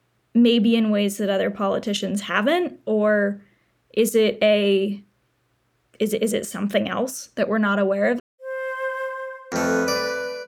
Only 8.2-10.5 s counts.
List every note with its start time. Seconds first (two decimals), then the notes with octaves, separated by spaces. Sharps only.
8.40 C5
9.52 F2 A3 B4
9.88 D5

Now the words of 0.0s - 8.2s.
maybe in ways that other politicians haven't or is it a is it, is it something else that we're not aware of?